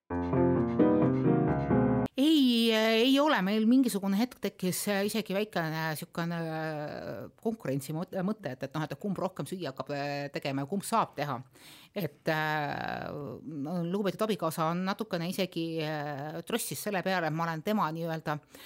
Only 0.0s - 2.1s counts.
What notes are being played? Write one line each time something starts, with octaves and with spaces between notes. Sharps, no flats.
F2
C3 F3
A#2
G3 B3 D#4
C3
D#3 F#3 A#3
C#2
B2 G#3 C4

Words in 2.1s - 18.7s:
ei, ei ole, meil mingisugune hetk tekkis isegi väikene niisugune konkurentsi mõte, et, et noh, et kumb rohkem süüa hakkab tegema ja kumb saab teha. Et äh, lugupeetud abikaasa on natukene isegi äh, trossis selle peale, et ma olen tema nii-öelda